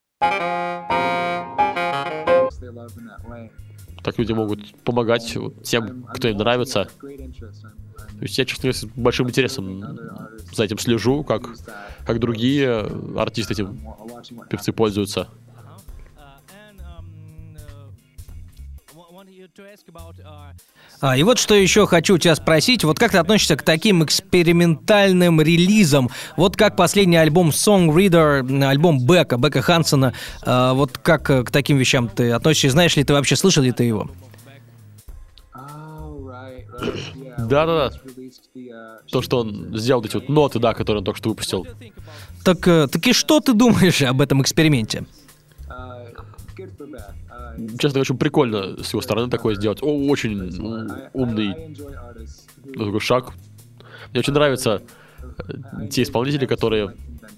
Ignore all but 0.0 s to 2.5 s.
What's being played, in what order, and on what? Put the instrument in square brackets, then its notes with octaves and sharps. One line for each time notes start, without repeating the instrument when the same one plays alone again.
[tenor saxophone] F3 [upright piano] G#5
[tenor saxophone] G3
F3
[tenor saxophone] F3 [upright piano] A#5
[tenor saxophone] G3 [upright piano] G#5
[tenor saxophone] F3
C#3
F3
D#3
[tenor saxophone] F3 [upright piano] C5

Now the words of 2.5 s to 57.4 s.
Так люди могут помогать тем, кто им нравится. То есть я, честно говоря, с большим интересом за этим слежу, как, как другие артисты этим певцы пользуются. А, и вот что еще хочу тебя спросить. Вот как ты относишься к таким экспериментальным релизам? Вот как последний альбом Song Reader, альбом Бека, Бека Хансона. А, вот как э, к таким вещам ты относишься? Знаешь ли ты вообще, слышал ли ты его? Да-да-да. uh, То, что он сделал эти вот ноты, да, которые он только что выпустил. Так, э, так и что ты думаешь об этом эксперименте? Честно говоря, очень прикольно с его стороны такое сделать. О, очень умный такой шаг. Мне очень нравятся э, те исполнители, которые,